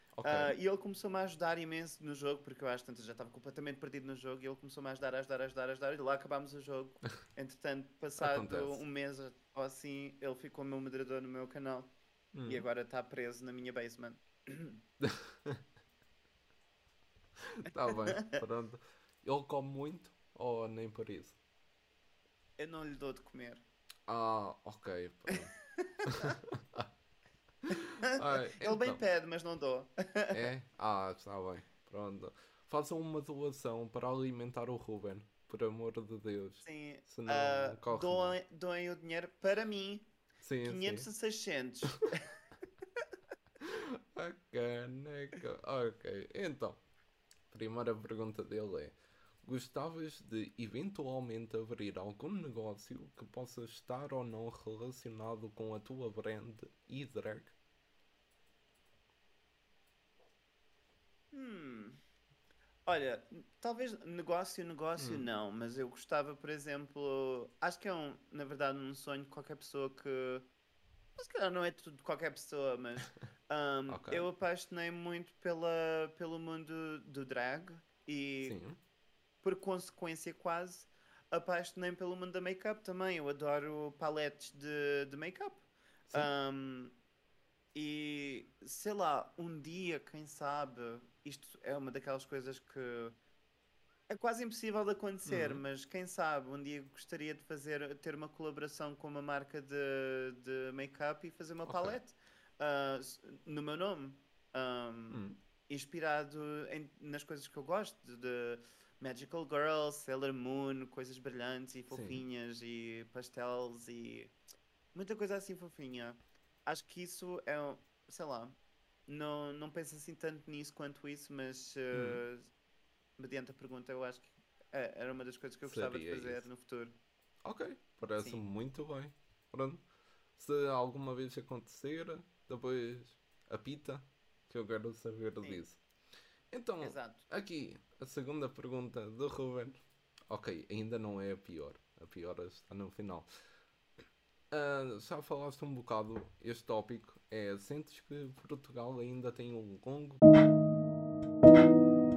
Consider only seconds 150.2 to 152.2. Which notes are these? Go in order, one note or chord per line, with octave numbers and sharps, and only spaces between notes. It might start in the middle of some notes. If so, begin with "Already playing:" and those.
D#3 A3 D#4 D#5
E3 B3 D#4 D#5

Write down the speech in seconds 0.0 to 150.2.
Ok. Ah, e ele começou-me a ajudar imenso no jogo, porque eu acho que já estava completamente perdido no jogo, e ele começou-me a ajudar, a ajudar, a ajudar, a ajudar, e lá acabámos o jogo. Entretanto, passado Acontece. um mês ou assim, ele ficou meu moderador no meu canal, Hum. e agora está preso na minha basement. Tá bem, pronto. Ele come muito ou nem por isso? Eu não lhe dou de comer. Ah, ok. pronto. Ele bem então, pede, mas não dou. É? Ah, está bem. Pronto. Façam uma doação para alimentar o Ruben. Por amor de Deus. Sim, Senão ah, corre doem, doem o dinheiro para mim, Sim, 500 sim. a 600. A caneca. Ok. Então, primeira pergunta dele é: Gostavas de eventualmente abrir algum negócio que possa estar ou não relacionado com a tua brand e drag? Hum. Olha, talvez negócio, negócio Hum. não, mas eu gostava, por exemplo, acho que é um, na verdade, um sonho de qualquer pessoa que. Mas se calhar não é tudo de qualquer pessoa, mas um, Ok. eu apaixonei muito pela, pelo mundo do drag e Sim. por consequência quase apaixonei pelo mundo da make-up também. Eu adoro paletes de, de make-up. Um, e sei lá, um dia, quem sabe, isto é uma daquelas coisas que é quase impossível de acontecer, Uhum. mas quem sabe, um dia gostaria de fazer, ter uma colaboração com uma marca de, de make-up e fazer uma Ok. palete s- no meu nome. Um, Hum. inspirado em- nas coisas que eu gosto, de, Magical Girl, Sailor Moon, coisas brilhantes e fofinhas e pastéis e muita coisa assim fofinha. Acho que isso é, sei lá, não, não penso assim tanto nisso quanto isso, mas Hum. uh, mediante a pergunta eu acho que é- era uma das coisas que eu gostava de fazer isso. no futuro. Ok, parece Sim. muito bem. Pronto. Se alguma vez acontecer, depois apita, que eu quero saber Sim. disso. Então, Exato. aqui, a segunda pergunta do Ruben. Ok, ainda não é a pior. A pior está no final. Ah, já falaste um bocado, este tópico é, sentes que Portugal ainda tem um longo